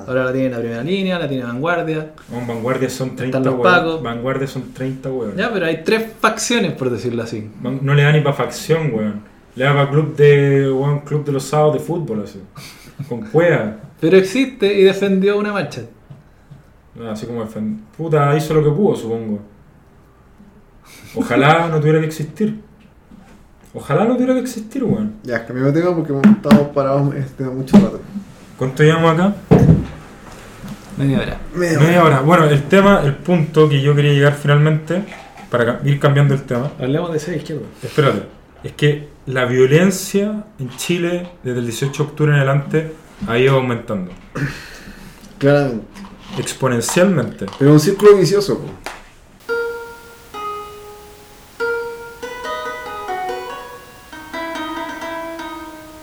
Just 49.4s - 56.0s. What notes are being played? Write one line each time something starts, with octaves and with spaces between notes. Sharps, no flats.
A#4
G#4
A#4
B4
B4 D#5
B4
G#4
F#4
B4
C#5
D#4
E4
D#4
E4
D#4
E4
D#4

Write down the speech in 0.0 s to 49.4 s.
Ahora la tiene la primera línea, la tiene vanguardia. Oh, vanguardia son 30 los huevos. pacos. Vanguardia son 30 huevos. Ya, pero hay tres facciones, por decirlo así. No le da ni para facción, weón. Le da para club de. weón, club de los sábados de fútbol, así. Con cueva. Pero existe y defendió una marcha. Así como defen- Puta, hizo lo que pudo, supongo. Ojalá no tuviera que existir. Ojalá no tuviera que existir, weón. Ya, cambiamos de tema porque estamos parados este, mucho rato. ¿Cuánto llevamos acá? Media hora. Media Media hora. Bueno, el tema, el punto que yo quería llegar finalmente, para ir cambiando el tema, Hablemos de ser izquierda. espérate, es que la violencia en Chile desde el 18 de octubre en adelante ha ido aumentando. Claramente. Exponencialmente. Pero es un círculo vicioso, po.